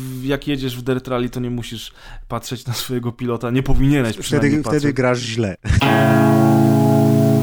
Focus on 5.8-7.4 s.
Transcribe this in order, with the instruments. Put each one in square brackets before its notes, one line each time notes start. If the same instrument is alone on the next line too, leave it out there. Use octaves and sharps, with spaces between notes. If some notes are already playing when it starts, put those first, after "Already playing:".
[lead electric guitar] A2 C#3